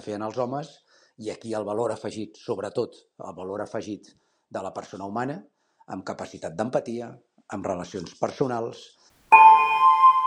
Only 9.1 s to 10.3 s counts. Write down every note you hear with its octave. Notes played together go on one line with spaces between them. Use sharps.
A5 C6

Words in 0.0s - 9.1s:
feien els homes i aquí el valor afegit, sobretot el valor afegit de la persona humana, amb capacitat d'empatia, amb relacions personals,